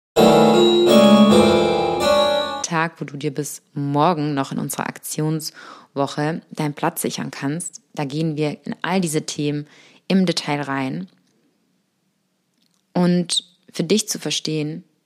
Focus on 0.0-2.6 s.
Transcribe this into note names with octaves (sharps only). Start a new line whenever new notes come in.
D#3 E3 F#3 G3 A3 A4
F4
C#3 G#3 A3 D5 C#6
C2 F2 E3 C4 D6
C#4 D4 D5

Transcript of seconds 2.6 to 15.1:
Tag, wo du dir bis morgen noch in unserer Aktionswoche deinen Platz sichern kannst. Da gehen wir in all diese Themen im Detail rein. Und für dich zu verstehen,